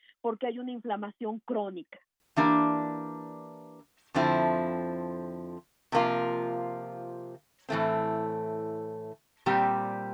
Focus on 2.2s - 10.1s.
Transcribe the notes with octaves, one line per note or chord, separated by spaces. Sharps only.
E3 A#3 D4 G4
F2 D3 F3 C4 E4
C3 F3 A#3 F4
A2 E3 A3 C4
A#2 G3 C4 G4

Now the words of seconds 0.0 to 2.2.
porque hay una inflamación crónica.